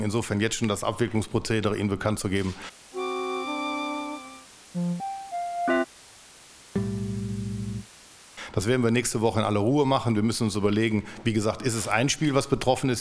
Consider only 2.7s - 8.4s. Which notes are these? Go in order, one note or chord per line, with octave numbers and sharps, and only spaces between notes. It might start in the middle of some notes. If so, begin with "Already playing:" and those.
C4 F#4 D6
D4
F3
G5
F5
C4 F4 E5
B1 A2 G3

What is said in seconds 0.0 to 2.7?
Insofern jetzt schon das Abwicklungsprozedere Ihnen bekannt zu geben.